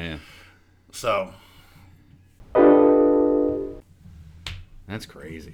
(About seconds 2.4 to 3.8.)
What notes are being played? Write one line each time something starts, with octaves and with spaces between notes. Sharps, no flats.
D4 F4 G4 A4 B4 D#5